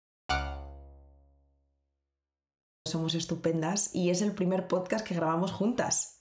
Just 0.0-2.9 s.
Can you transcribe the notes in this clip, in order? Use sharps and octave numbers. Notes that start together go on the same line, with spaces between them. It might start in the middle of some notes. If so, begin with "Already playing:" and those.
C#2 F#5 D6 F6 F#6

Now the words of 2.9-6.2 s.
Somos Estupendas y es el primer podcast que grabamos juntas.